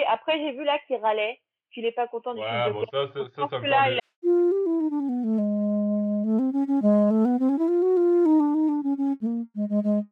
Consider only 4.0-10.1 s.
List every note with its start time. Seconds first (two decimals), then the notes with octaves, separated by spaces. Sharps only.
4.23 F4
4.51 G4
4.66 E4
4.80 D#4
4.90 D4
5.00 C#4
5.09 B3
5.24 A3
5.38 G#3
6.24 A3
6.39 C4
6.53 C#4
6.67 C#4
6.82 G#3
7.10 A3
7.25 B3
7.39 C4
7.49 C#4
7.59 E4
7.68 F4
7.82 F#4
7.97 F4
8.25 D#4
8.40 D4
8.54 D#4
8.68 D4
8.83 C#4
8.97 C#4
9.21 A3
9.26 A#3
9.55 G#3
9.69 G#3
9.83 G#3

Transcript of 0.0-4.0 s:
Après, j'ai vu là qu'il râlait, qu'il est pas content du film Ouais, bon, ça, ça, ça encore là, des, il